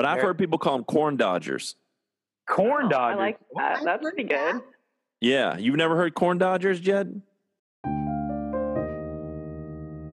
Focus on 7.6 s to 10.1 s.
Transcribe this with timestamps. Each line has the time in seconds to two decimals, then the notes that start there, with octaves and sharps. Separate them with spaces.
7.84 D2 D3 G5
8.07 F5
8.29 D5
8.53 C5
8.76 D#2 D#3 D#5